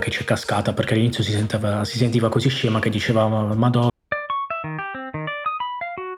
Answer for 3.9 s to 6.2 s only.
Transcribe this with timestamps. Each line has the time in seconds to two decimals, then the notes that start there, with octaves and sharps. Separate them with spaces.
4.12 D5
4.30 C#6
4.50 E5
4.64 D#3
4.79 G4
4.95 C4
5.14 D#3
5.27 D5
5.46 D#6
5.60 B5
5.81 F5
5.98 F#4